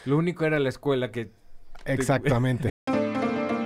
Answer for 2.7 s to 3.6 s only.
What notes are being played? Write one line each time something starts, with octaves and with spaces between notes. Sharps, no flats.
C4
A2 D4
C4
A#3
D4
A#3